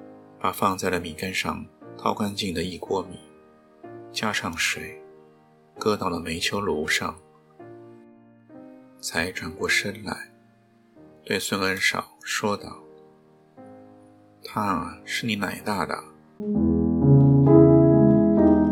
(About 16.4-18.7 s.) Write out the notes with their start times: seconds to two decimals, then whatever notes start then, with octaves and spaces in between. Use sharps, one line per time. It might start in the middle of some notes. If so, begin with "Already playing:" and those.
Already playing: G#3
16.55 E2
17.01 C#3
17.46 E2 E4 G#4
17.92 G#3
18.37 E2 D#4 G4